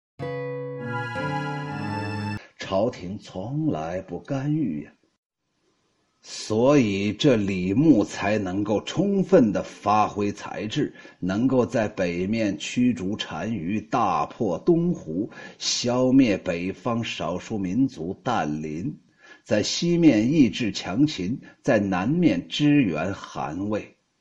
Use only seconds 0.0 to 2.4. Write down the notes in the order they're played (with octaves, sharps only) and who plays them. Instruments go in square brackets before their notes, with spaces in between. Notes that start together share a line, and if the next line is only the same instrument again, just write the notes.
[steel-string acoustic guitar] C#3 B4
[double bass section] A#2 [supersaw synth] G#5 B5 F6
[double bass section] F#2 D3 [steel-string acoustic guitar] C4
[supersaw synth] G#2 A5 E7